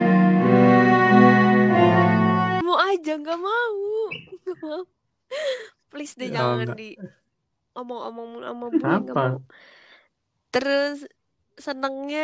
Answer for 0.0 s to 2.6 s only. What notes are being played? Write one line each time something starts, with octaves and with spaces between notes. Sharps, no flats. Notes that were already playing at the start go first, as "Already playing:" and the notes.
Already playing: D#3 F#3 A#3 F4
B2 G3 B3 F#4
B2 G#3 B3
A2 F3 A3 F4
F#4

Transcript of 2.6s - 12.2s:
mau aja nggak mau nggak mau please deh Oh, jangan enggak. di omong-omong sama nggak Kenapa? mau terus senengnya